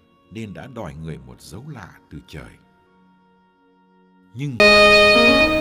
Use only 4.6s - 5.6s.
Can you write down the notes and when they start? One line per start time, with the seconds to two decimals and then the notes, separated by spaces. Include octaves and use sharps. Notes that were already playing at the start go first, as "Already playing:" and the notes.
Already playing: G#3 D#5
5.15 A#3
5.27 C#4
5.40 D#4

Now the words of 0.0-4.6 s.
nên đã đòi người một dấu lạ từ trời. Nhưng